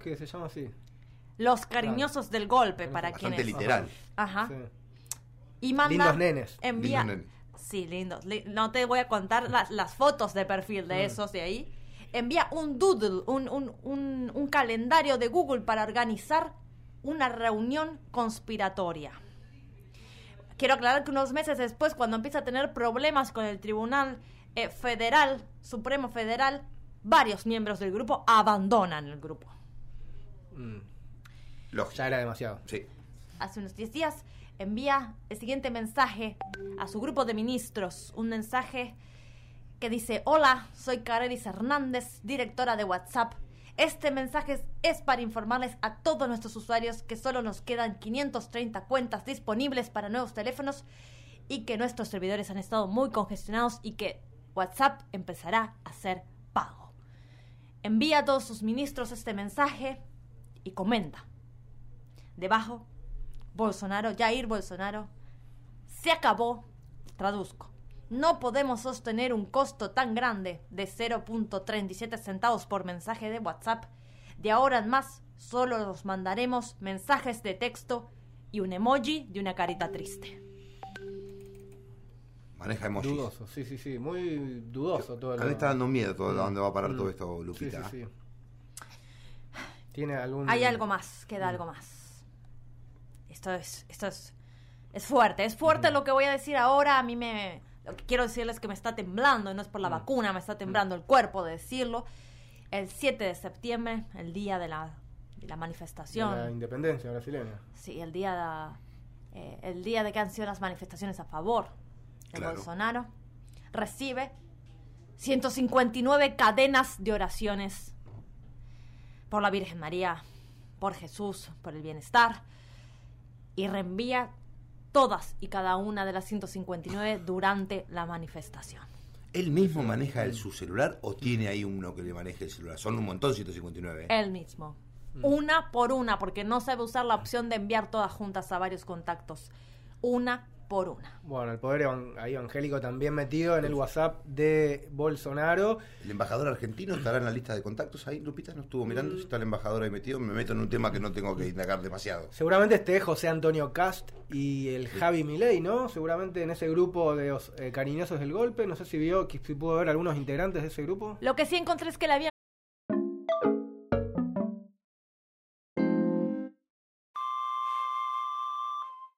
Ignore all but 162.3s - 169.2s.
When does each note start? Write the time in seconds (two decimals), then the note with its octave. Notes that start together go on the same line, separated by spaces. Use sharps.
162.90 G#3 A3 C#4 F4
163.29 E5 D6
163.41 A3 C#4 G#4 A#4 B4
163.92 G1 G2 A#3 A4 A#4 C#5
164.15 F3 B3
164.36 G3 A3
165.77 F3 G#3 A3 C4 D#4
167.16 C6 D6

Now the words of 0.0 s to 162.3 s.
que se llama así. Los Cariñosos del Golpe, para Bastante quienes... literal. Ajá. Sí. Y manda... Lindos nenes. Envía... Lindos nenes. Sí, lindos. Li- no te voy a contar las, las fotos de perfil de Mm. esos de ahí. Envía un doodle, un, un, un, un calendario de Google para organizar una reunión conspiratoria. Quiero aclarar que unos meses después, cuando empieza a tener problemas con el Tribunal eh, Federal, Supremo Federal, varios miembros del grupo abandonan el grupo. Mm, Lógico. ya era demasiado. Sí. hace unos 10 días, envía el siguiente mensaje a su grupo de ministros. Un mensaje que dice, hola, soy Carelis Hernández, directora de WhatsApp. Este mensaje es, para informarles a todos nuestros usuarios que solo nos quedan 530 cuentas disponibles para nuevos teléfonos y que nuestros servidores han estado muy congestionados y que WhatsApp empezará a hacer pago. Envía a todos sus ministros este mensaje y comenta. Debajo, Bolsonaro, Jair Bolsonaro, se acabó, traduzco. No podemos sostener un costo tan grande de 0.37 centavos por mensaje de WhatsApp. De ahora en más, solo nos mandaremos mensajes de texto y un emoji de una carita triste. Maneja emojis. Dudoso, sí, sí, sí. Muy dudoso todo A mí me está dando miedo todo, a dónde va a parar Mm. todo esto, Sí, Lupita. sí, sí. ¿Tiene algún...? Hay algo más, queda algo más. Esto es, esto es, es fuerte, es fuerte lo que voy a decir ahora. A mí me, lo que quiero decirles es que me está temblando, y no es por la vacuna, me está temblando el cuerpo de decirlo. El 7 de septiembre, el día de la, de la de manifestación. la independencia brasileña. Sí, el día, de, eh, el día de que han sido las manifestaciones a favor de Claro. Bolsonaro, recibe 159 cadenas de oraciones por la Virgen María, por Jesús, por el bienestar, y reenvía todas y cada una de las 159 durante la manifestación. ¿Él mismo maneja el, su celular o tiene ahí uno que le maneje el celular? Son un montón 159. ¿eh? Él mismo. Una por una, porque no sabe usar la opción de enviar todas juntas a varios contactos. Una por una. Bueno, el poder ahí evangélico también metido en el WhatsApp de Bolsonaro. ¿El embajador argentino estará en la lista de contactos ahí, Lupita? ¿No estuvo mirando si está el embajador ahí metido? Me meto en un tema que no tengo que indagar demasiado. Seguramente esté José Antonio Cast y el Javi Milei, ¿no? Seguramente en ese grupo de los eh, cariñosos del golpe. No sé si vio, que- si pudo ver algunos integrantes de ese grupo. Lo que sí encontré es que le había